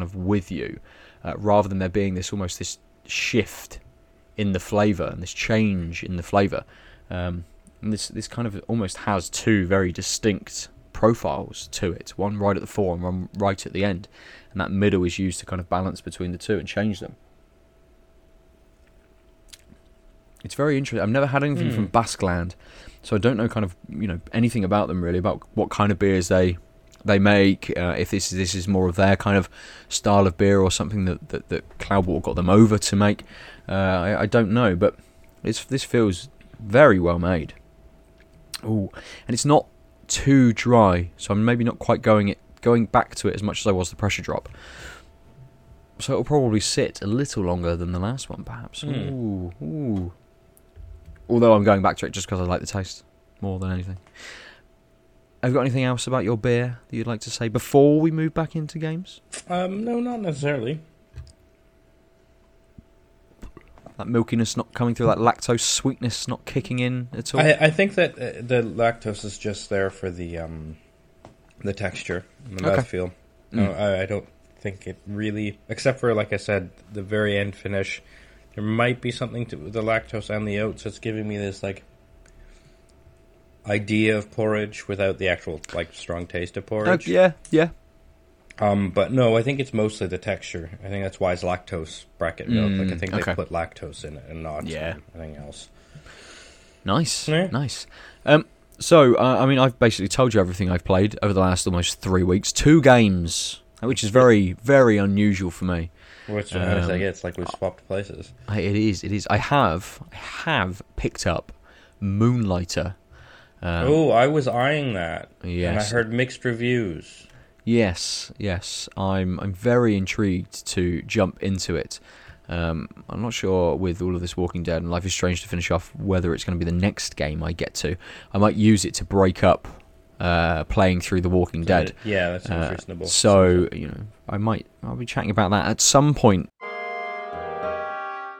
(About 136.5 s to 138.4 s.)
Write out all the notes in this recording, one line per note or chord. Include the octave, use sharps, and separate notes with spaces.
G3 G#3 A#3 C6
E2 G4
C#4 D#5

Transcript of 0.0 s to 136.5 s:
of with you, uh, rather than there being this almost this shift in the flavour and this change in the flavour. Um, and this this kind of almost has two very distinct profiles to it. One right at the fore and one right at the end, and that middle is used to kind of balance between the two and change them. It's very interesting. I've never had anything Hmm. from Basqueland, so I don't know kind of you know anything about them really about what kind of beers they they make. Uh, if this this is more of their kind of style of beer or something that that, that Cloudwater got them over to make. Uh, I, I don't know, but it's this feels very well made. Ooh, and it's not too dry, so I'm maybe not quite going it going back to it as much as I was the pressure drop. So it'll probably sit a little longer than the last one, perhaps. Hmm. Ooh, ooh. Although I'm going back to it just because I like the taste more than anything. Have you got anything else about your beer that you'd like to say before we move back into games? Um, no, not necessarily. That milkiness not coming through, that lactose sweetness not kicking in at all. I, I think that uh, the lactose is just there for the um, the texture and the Okay. mouthfeel. Mm. I, I don't think it really, except for like I said, the very end finish. There might be something to the lactose and the oats. It's giving me this like idea of porridge without the actual like strong taste of Oh, porridge. yeah, yeah. Um, but no, I think it's mostly the texture. I think that's why it's lactose bracket milk. like I Mm, think okay. they put lactose in it and not Yeah. anything else. Nice, Yeah. nice. Um, so uh, I mean, I've basically told you everything I've played over the last almost three weeks. Two games, which is very, very unusual for me. Which how does that Um. It's like we've swapped places. I, it is, it is. I have, I have picked up Moonlighter. Um, oh, I was eyeing that, and I heard mixed reviews. Yes, yes. I'm, I'm very intrigued to jump into it. Um, I'm not sure with all of this Walking Dead and Life is Strange to finish off whether it's going to be the next game I get to. I might use it to break up uh, playing through The Walking Dead. Yeah, that seems Uh, reasonable. So you know, I might I'll be chatting about that at some point